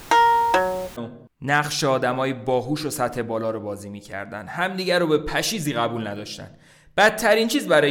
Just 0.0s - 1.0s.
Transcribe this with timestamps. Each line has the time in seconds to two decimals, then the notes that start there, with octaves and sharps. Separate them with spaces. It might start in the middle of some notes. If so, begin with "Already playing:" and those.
0.11 A#4
0.54 F#3